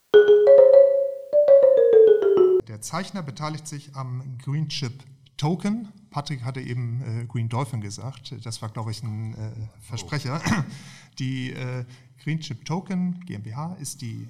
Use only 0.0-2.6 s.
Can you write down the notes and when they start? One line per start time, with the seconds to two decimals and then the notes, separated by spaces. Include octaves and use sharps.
0.14 G#4
0.28 G#4
0.47 C#5
0.58 C5
0.73 C#5
1.33 D5
1.48 C#5
1.63 C5
1.77 A#4
1.93 A4
2.07 G#4
2.22 G4
2.37 F#4